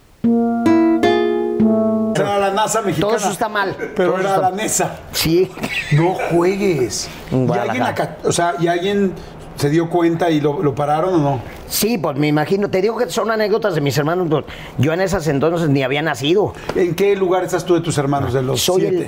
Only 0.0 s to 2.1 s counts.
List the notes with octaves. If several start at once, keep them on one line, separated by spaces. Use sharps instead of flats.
A#3
E4
F4 G#4
A3